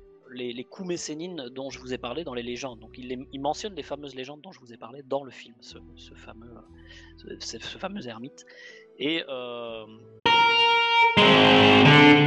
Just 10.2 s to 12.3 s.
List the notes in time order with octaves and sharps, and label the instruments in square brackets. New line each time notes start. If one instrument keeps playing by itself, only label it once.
[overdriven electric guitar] A#4
G#3 C4
D3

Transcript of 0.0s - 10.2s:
les, les Kume Sennin dont je vous ai parlé dans les légendes. Donc il, les- il mentionne les fameuses légendes dont je vous ai parlé dans le film, ce, ce fameux, ce, fameux ermite. Et euh,